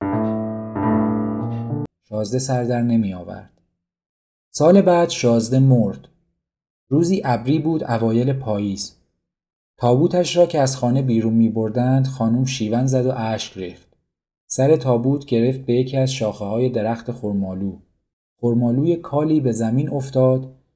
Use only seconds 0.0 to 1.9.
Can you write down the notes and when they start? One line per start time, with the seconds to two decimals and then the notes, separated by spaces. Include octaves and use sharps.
0.01 G2
0.12 A2
0.76 G2
0.83 A2
0.90 G2
1.06 A2
1.39 A#2
1.70 D3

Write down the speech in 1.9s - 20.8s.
شازده سردر نمی آورد. سال بعد شازده مرد. روزی ابری بود اوایل پاییز. تابوتش را که از خانه بیرون می بردند خانم شیون زد و اشک ریخت. سر تابوت گرفت به یکی از شاخه های درخت خرمالو. خرمالوی کالی به زمین افتاد